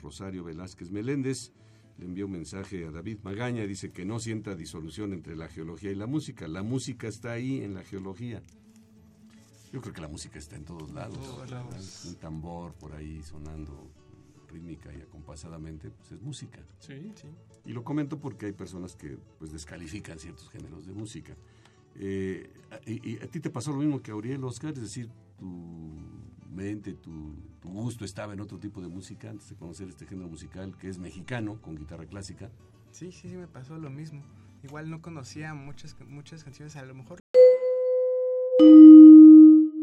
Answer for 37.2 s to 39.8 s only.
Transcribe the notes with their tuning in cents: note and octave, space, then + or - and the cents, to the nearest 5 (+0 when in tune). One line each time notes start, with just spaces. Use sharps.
B4 +45
D#4 +0